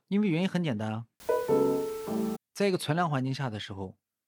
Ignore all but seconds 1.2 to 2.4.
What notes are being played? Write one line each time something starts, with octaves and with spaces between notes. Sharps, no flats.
B4
C#2 C#3 F#3 B3 A4
A1 A2 G3